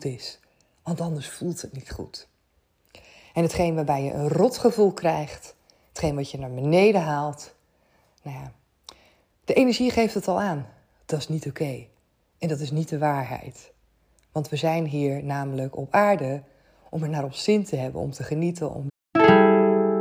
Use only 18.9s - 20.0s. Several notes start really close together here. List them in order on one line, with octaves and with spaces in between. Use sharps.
E4 A4 G#4 G3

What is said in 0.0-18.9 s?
is. Want anders voelt het niet goed. En hetgeen waarbij je een rotgevoel krijgt, hetgeen wat je naar beneden haalt, nou ja, de energie geeft het al aan. Dat is niet oké. En dat is niet de waarheid. Want we zijn hier namelijk op aarde om er naar op zin te hebben, om te genieten, om